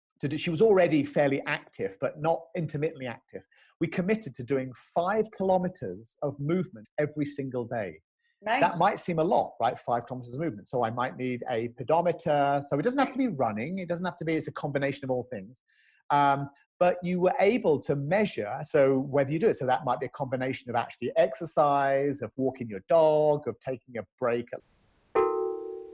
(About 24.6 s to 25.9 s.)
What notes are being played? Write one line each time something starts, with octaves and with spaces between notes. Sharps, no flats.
E4 F#4 A4 A#4 G5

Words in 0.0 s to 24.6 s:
to do, she was already fairly active, but not intermittently active. We committed to doing five kilometers of movement every single day. Nice. That might seem a lot, right? Five kilometers of movement. So I might need a pedometer. So it doesn't have to be running. It doesn't have to be, it's a combination of all things. Um, but you were able to measure so whether you do it so that might be a combination of actually exercise of walking your dog of taking a break at